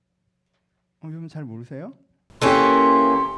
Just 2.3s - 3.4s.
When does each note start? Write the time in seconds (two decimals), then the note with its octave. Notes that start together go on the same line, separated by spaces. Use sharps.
2.42 E3 A#3 C#4 G4 A4 C6